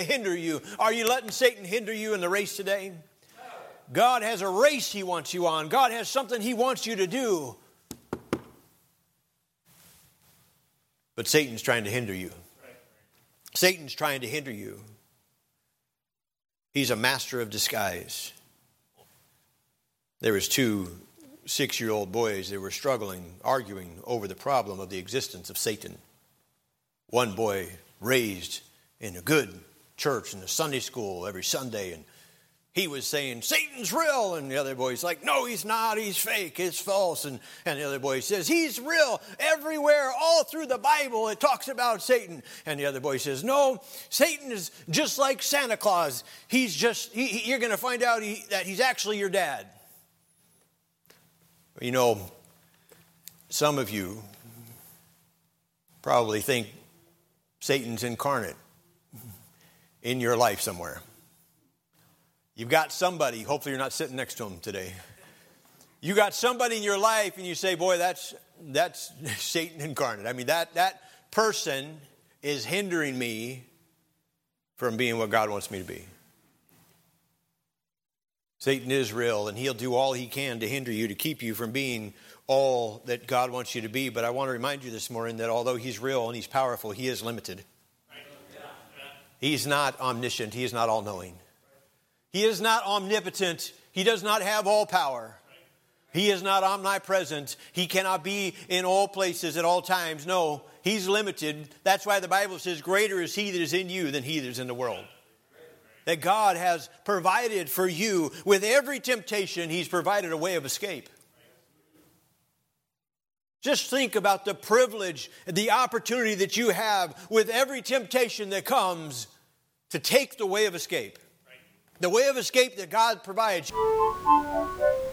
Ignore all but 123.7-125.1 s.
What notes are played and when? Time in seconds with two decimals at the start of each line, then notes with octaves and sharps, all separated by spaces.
123.71 A4 B5 D6
123.98 F#4 A5 C6
124.25 D4 A5 C6
124.51 F#4 E5 G5
124.78 C5 D5 F#5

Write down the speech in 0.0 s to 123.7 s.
hinder you. Are you letting Satan hinder you in the race today? God has a race he wants you on. God has something he wants you to do. But Satan's trying to hinder you. Satan's trying to hinder you. He's a master of disguise. There was two six-year-old boys that were struggling, arguing over the problem of the existence of Satan. One boy raised in a good church in a Sunday school every Sunday, and he was saying, Satan's real. And the other boy's like, no, he's not. He's fake. It's false. And, and the other boy says, he's real. Everywhere, all through the Bible, it talks about Satan. And the other boy says, no, Satan is just like Santa Claus. He's just, he, he, you're going to find out he, that he's actually your dad. You know, some of you probably think Satan's incarnate in your life somewhere. You've got somebody, hopefully you're not sitting next to him today. You got somebody in your life and you say, boy, that's, that's Satan incarnate. I mean, that, that person is hindering me from being what God wants me to be. Satan is real, and he'll do all he can to hinder you, to keep you from being all that God wants you to be. But I want to remind you this morning that although he's real and he's powerful, he is limited. He's not omniscient, he is not all knowing. He is not omnipotent. He does not have all power. He is not omnipresent. He cannot be in all places at all times. No, he's limited. That's why the Bible says, Greater is he that is in you than he that is in the world. That God has provided for you with every temptation, he's provided a way of escape. Just think about the privilege, the opportunity that you have with every temptation that comes to take the way of escape the way of escape that God provides.